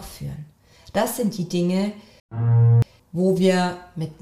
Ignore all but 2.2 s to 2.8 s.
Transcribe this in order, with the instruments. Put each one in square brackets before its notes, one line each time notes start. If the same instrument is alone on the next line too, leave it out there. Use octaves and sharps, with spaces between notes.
[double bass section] A#2